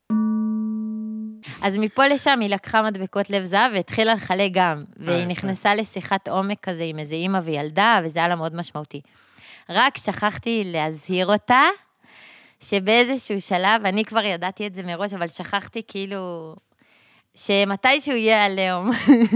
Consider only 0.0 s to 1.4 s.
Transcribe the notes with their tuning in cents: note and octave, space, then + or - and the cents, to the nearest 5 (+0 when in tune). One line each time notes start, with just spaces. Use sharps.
A3 -15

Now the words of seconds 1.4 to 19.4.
אז מפה לשם היא לקחה מדבקות לב זהב והתחילה לחלק גם. והיא יפה. נכנסה לשיחת עומק כזה עם איזה אימא וילדה, וזה היה לה מאוד משמעותי. רק שכחתי להזהיר אותה, שבאיזשהו שלב, אני כבר ידעתי את זה מראש, אבל שכחתי כאילו, שמתישהו יהיה עליהום.